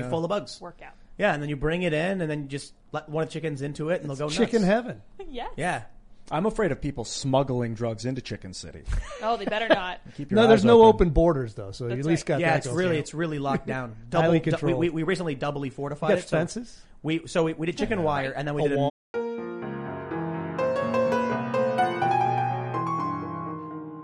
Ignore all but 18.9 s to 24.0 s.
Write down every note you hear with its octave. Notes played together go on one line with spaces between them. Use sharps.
A#3 A#4
F3
C#2
F#2
E3
F#2
A#1 C5
C#5
A#2
C5
A#2
B4
C2 B4
A3 C5
F3 F#5
B2 G5
G#5
B1 G5
G5
F#3
E3 C6
C#6
G2 C6
E3
D#3
D#3